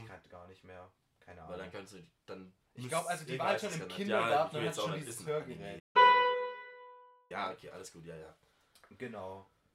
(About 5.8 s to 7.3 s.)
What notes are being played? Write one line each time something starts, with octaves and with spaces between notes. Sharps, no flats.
B4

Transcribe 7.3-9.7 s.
Ja, okay, alles gut, ja, ja. Genau.